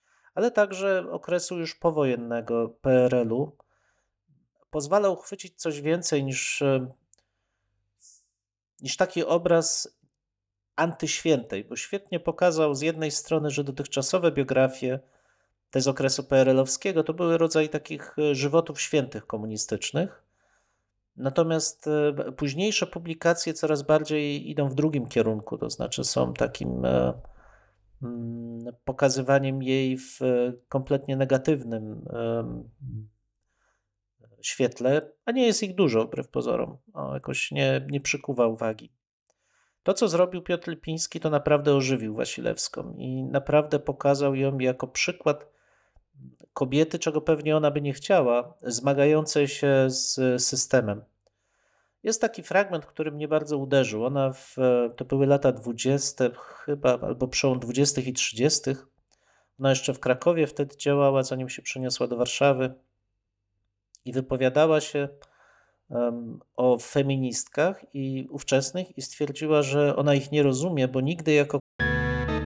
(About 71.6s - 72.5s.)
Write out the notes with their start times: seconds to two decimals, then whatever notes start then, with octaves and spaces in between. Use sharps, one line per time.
71.79 D2 B2 G#6 A6
72.28 A3 D#4